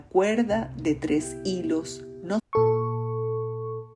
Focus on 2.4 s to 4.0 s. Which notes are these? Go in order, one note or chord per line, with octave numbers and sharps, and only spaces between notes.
A#2 A4 C#6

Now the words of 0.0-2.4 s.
cuerda de tres hilos no